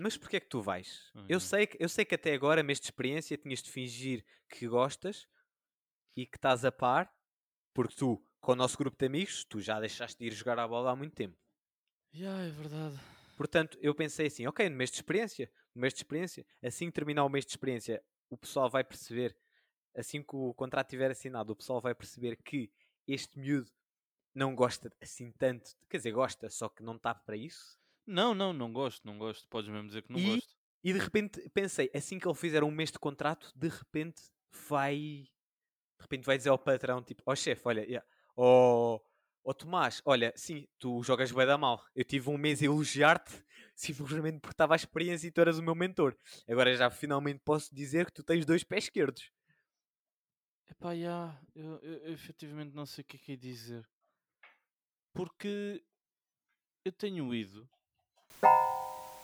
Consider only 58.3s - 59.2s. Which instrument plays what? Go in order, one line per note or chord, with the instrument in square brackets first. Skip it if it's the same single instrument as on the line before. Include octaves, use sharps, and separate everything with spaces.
[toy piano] C5 D#5 F#5 G5 A#5 B5